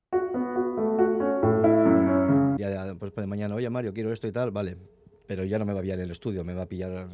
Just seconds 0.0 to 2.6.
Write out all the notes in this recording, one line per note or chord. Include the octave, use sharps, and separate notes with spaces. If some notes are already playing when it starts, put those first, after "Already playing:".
F#4
B3
F#4
A3
F#4
C#4
A2
E4
F#2
C#4
C#3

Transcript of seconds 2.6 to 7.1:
día de, pues, de mañana, oye Mario, quiero esto y tal, vale. Pero ya no me va a pillar en el estudio, me va a pillar